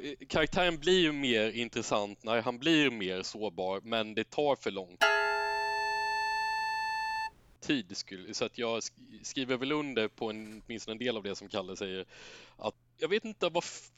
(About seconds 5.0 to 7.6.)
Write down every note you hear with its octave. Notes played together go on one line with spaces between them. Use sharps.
G#4 E5 A5 F6